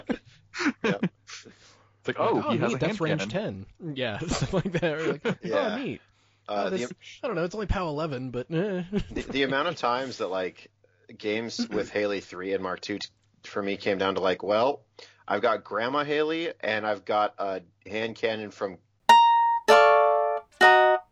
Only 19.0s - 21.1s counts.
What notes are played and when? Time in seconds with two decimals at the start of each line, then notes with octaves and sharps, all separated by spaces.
19.09 A#5
19.68 A4 D5 F5 C#6
20.61 F#4 D#5 A#5